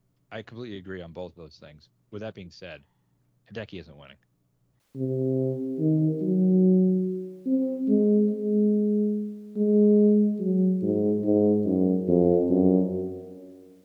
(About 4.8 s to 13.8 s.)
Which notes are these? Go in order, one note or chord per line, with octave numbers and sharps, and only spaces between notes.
C3
D#3
F#3
C4
G#3
G#3
G#3
F#3
G#2
G#2
F#2
F2
F#2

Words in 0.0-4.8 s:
I completely agree on both of those things. With that being said, Hideki isn't winning.